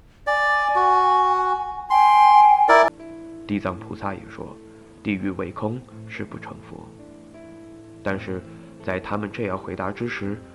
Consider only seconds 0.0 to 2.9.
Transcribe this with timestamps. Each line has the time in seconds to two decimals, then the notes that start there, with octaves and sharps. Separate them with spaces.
0.27 D5 G#5
0.76 F#4
1.90 G5 G#5 C6
2.69 E4 A#4 D5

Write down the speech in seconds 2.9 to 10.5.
地藏菩萨也说，地狱为空，誓不成佛。但是在他们这样回答之时，